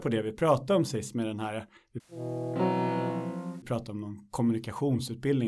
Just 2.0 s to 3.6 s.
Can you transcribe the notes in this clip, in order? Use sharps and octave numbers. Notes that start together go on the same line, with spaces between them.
B2 E3
F3 F#3 C4 A#5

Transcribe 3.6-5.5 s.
pratade om någon kommunikationsutbildning